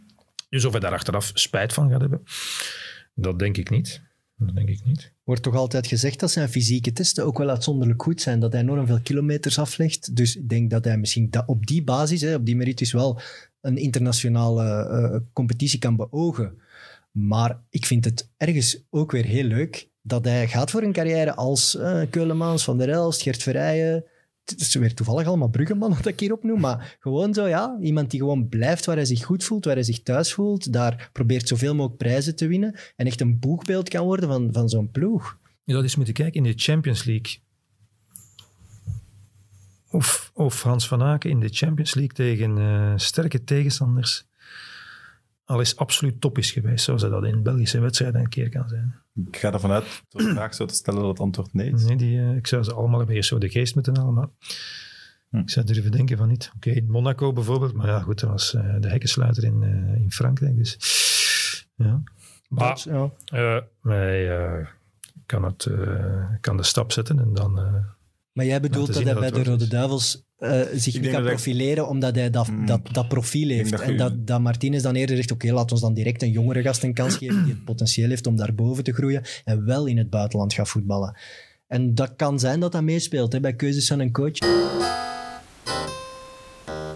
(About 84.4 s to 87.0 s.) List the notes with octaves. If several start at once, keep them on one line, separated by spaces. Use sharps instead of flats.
C#2 G2 A#2 A#4 D#5 B5
B3 G#4 A4 F5
D#2 C4 D4 A4 B4 C6
C5
D#2